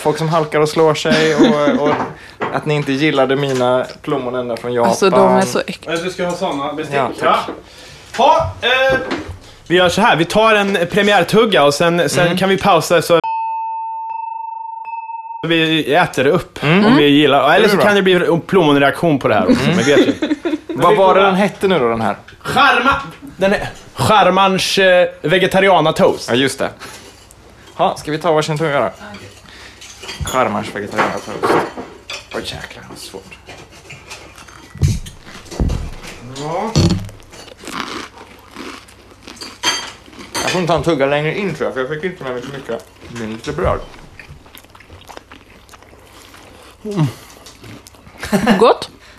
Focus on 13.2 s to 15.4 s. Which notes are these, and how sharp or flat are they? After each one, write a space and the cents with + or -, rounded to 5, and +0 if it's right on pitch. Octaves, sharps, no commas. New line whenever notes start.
A5 +35
A#5 -20
A#5 -30